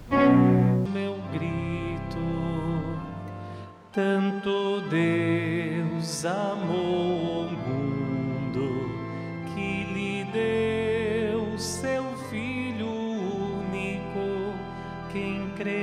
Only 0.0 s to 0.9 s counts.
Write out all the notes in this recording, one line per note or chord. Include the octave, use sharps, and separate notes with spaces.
B2 F#3 C#4